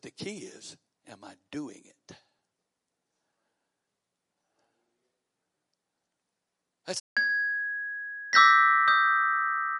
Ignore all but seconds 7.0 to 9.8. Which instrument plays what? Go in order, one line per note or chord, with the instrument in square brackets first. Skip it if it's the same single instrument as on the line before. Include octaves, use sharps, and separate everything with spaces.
[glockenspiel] G#6
D6 E6 G6 A#6 B6
D#6 G6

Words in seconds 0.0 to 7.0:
the key is, am I doing it? That's